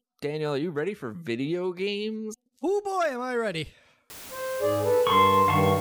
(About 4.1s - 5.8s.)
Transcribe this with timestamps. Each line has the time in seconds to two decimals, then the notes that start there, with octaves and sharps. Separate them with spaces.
4.32 C5
4.61 G#2 G#4 D5
4.84 A4 B4
5.07 G2 A#4 A5 C6 C#6
5.48 G2 D#3 F5 A5 C#6